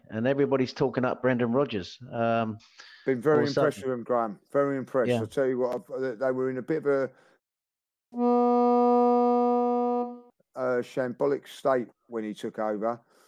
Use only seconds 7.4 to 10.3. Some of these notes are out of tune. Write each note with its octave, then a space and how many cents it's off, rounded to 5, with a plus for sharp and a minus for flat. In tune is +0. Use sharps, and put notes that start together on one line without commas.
B3 -30